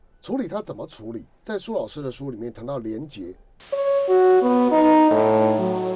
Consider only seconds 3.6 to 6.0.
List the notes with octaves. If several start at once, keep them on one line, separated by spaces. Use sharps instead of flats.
C#5
F#4
B3
D#4
A2
F#3